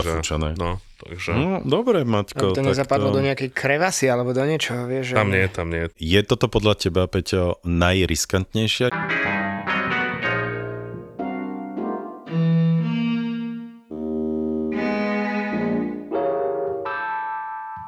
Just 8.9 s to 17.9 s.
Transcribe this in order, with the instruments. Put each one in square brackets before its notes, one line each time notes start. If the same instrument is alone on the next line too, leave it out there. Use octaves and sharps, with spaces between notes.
[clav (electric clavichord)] E3 G3 D4
C#4 D#4 E4 G#4
G2 D#4 G#5
F#3 G3 C4 D4 C#5 D#5
A3 B3 F#4 A#4
A#1 F3 D#4 C#5 D#5
[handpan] G3 C4 D4 F#4 A#4 F5
A3 B3 D#4 F4 G4
[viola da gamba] E3
A#3
[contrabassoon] D#2
[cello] G#3 B3
[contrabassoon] A#1
[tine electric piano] E4 G4 G#4 A#4 C#5 F5
A5 B5 D6 E6 G6